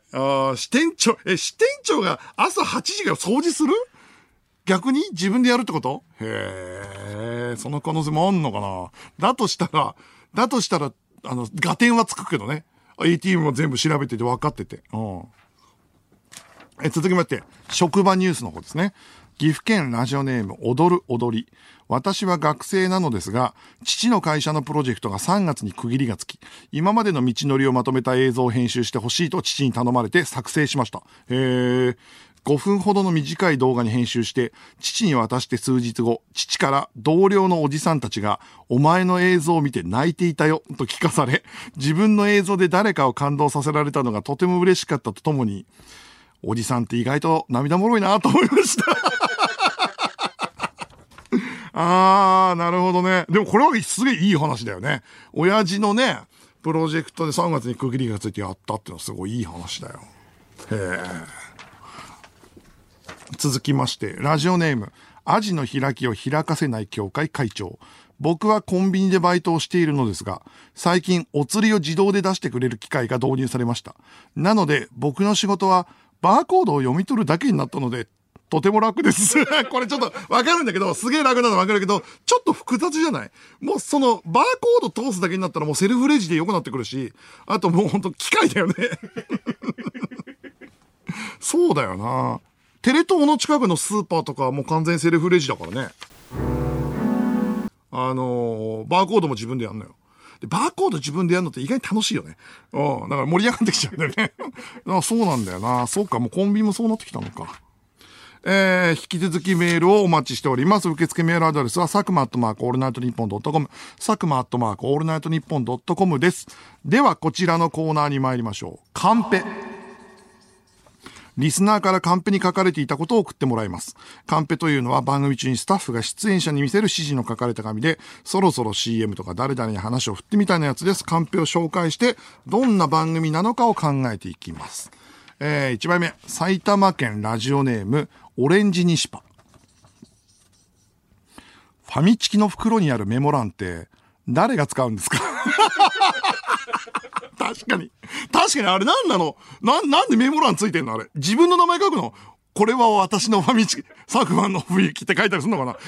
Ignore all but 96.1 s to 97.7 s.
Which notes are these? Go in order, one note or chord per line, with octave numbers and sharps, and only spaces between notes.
C2 B2 D3
F#3 G#3 A3 B3 C#4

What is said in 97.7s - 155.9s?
あのー、バーコードも自分でやんのよ。で、バーコード自分でやるのって意外に楽しいよね。うん。だから盛り上がってきちゃうんだよね。あそうなんだよな。そうか、もうコンビニもそうなってきたのか。えー、引き続きメールをお待ちしております。受付メールアドレスは、佐久間アットマークオールナイトニッポンドットコム、佐久間アットマークオールナイトニッポンドットコムです。では、こちらのコーナーに参りましょう。カンペ。リスナーからカンペに書かれていたことを送ってもらいます。カンペというのは番組中にスタッフが出演者に見せる指示の書かれた紙で、そろそろ CM とか誰々に話を振ってみたいなやつです。カンペを紹介して、どんな番組なのかを考えていきます。えー、1枚目。埼玉県ラジオネーム、オレンジニシパ。ファミチキの袋にあるメモ欄って、誰が使うんですか？確かに。確かにあれ何なの？な、なんでメモ欄ついてんのあれ？自分の名前書くの？これは私のファミチキ、佐久間の雰囲気って書いたりするのかな？